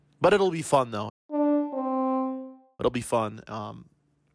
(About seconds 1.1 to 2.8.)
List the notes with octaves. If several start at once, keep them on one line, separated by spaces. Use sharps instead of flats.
D4
C4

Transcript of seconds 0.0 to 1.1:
but it'll be fun though.